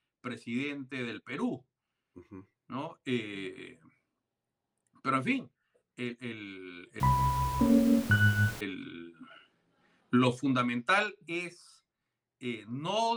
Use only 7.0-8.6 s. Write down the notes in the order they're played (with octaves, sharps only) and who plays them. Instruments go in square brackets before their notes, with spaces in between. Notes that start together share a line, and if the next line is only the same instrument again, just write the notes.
[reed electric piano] C2 B5
A3 A#3 C#4
G#2 F#6